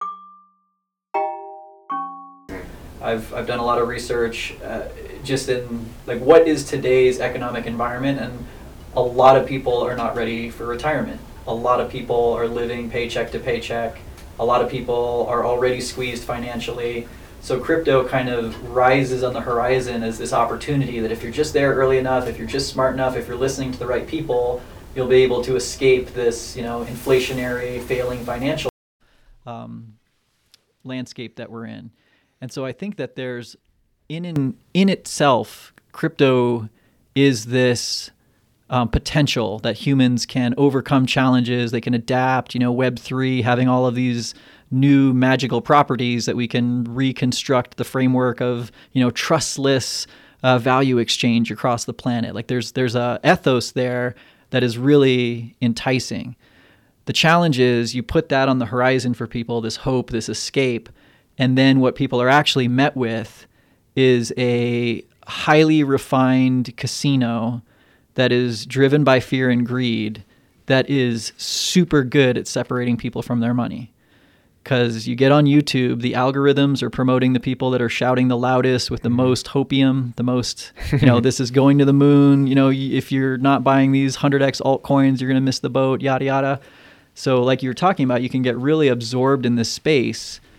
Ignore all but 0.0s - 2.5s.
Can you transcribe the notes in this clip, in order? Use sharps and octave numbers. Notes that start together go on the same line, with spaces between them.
D6
F4 G4 D#5 G5 A#5
C#4 C#6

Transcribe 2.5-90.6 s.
Mhm. I've, I've done a lot of research uh, just in like what is today's economic environment, and a lot of people are not ready for retirement. A lot of people are living paycheck to paycheck. A lot of people are already squeezed financially. So crypto kind of rises on the horizon as this opportunity that if you're just there early enough, if you're just smart enough, if you're listening to the right people, you'll be able to escape this, you know, inflationary, failing financial um, landscape that we're in. And so I think that there's in in, in itself, crypto is this um, potential that humans can overcome challenges, they can adapt. You know, Web three having all of these new magical properties that we can reconstruct the framework of you know trustless uh, value exchange across the planet. Like there's there's a ethos there that is really enticing. The challenge is you put that on the horizon for people, this hope, this escape, and then what people are actually met with is a highly refined casino that is driven by fear and greed that is super good at separating people from their money. Because you get on YouTube, the algorithms are promoting the people that are shouting the loudest with the mm-hmm. most hopium, the most, you know, this is going to the moon. You know, if you're not buying these 100x altcoins, you're going to miss the boat, yada, yada. So, like you were talking about, you can get really absorbed in this space